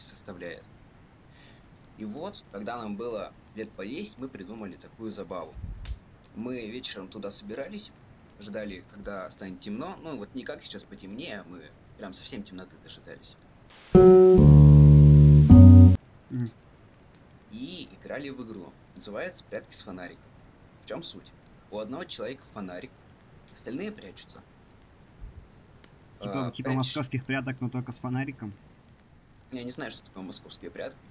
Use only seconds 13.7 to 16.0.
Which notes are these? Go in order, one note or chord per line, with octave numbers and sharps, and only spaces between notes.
F#3
D2
F#2 F#3 B3